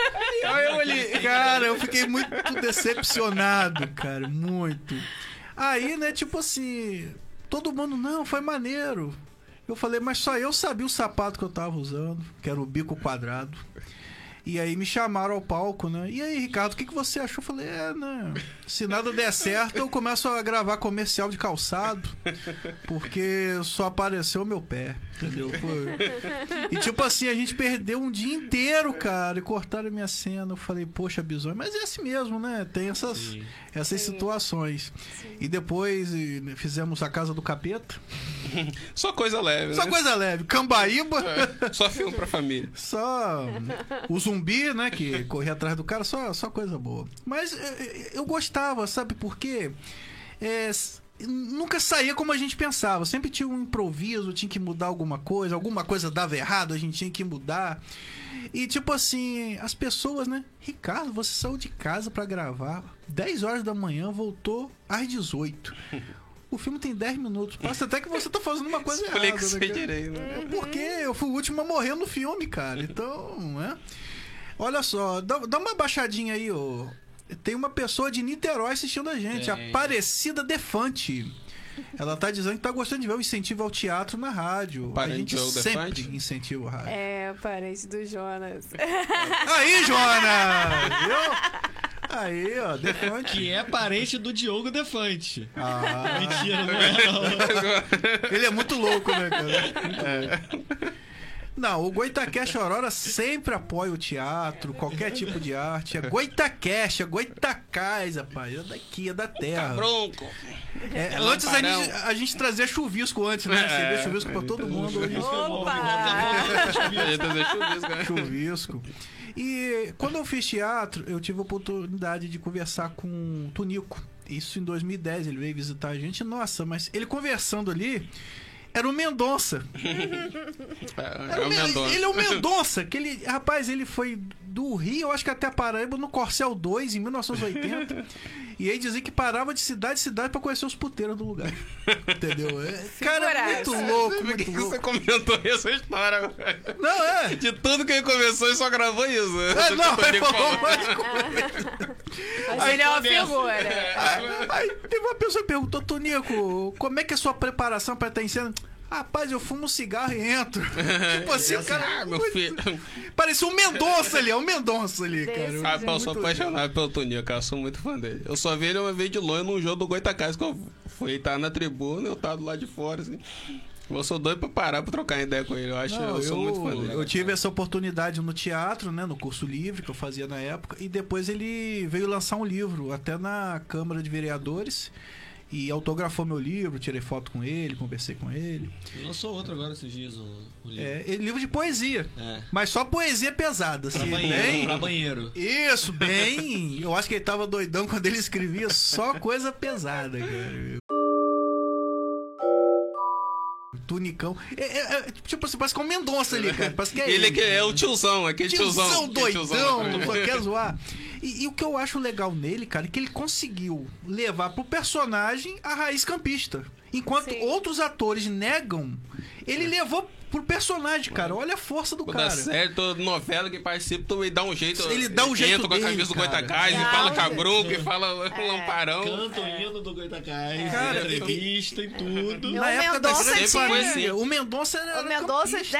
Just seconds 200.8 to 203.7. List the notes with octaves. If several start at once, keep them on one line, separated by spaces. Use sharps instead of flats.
D4 G#4 D5 D6
F4 B4 C#5 D5 G5 E6
B5 D6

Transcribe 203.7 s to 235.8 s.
O Tunicão. É, é, é, tipo assim, parece que é um Mendonça ali, cara. Parece que é Ele é, que é o tiozão, aquele tiozão. tiozão doidão, tiozão. só quer zoar. E, e o que eu acho legal nele, cara, é que ele conseguiu levar pro personagem a raiz campista. Enquanto Sim. outros atores negam, ele levou pro personagem, cara. Olha a força do Toda cara. série, toda novela que participa, tu ele dá um jeito. Ele dá um jeito Entra com a dele, camisa do cara. Goitacás, e fala um cabrunco, e fala lamparão. Canta o hino do Goitacás, Cara, entrevista e tudo. Na O época da Mendonça grande tinha- o Mendonça era O Mendonça campista.